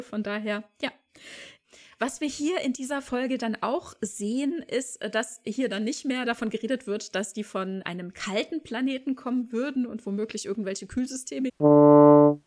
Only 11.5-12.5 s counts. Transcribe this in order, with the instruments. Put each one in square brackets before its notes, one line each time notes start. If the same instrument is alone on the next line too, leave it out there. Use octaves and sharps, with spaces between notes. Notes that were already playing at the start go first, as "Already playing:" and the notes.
[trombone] D3